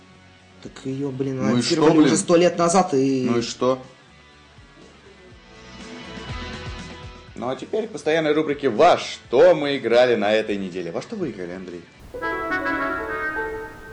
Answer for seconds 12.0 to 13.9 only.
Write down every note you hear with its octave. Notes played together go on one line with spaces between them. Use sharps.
B4
E4 A4
F#4
E4
D#4 F#4
C#4
E4
D#4
C#4 E4
F#4
A4
D#4
A4